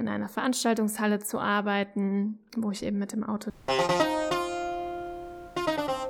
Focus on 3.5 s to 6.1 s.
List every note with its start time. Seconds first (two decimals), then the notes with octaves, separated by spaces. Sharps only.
3.68 C3
3.79 F3
3.89 F3
4.00 D#4
4.31 F4
5.56 F4
5.67 D#4
5.78 D4
5.88 C4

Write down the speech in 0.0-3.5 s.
in einer Veranstaltungshalle zu arbeiten, wo ich eben mit dem Auto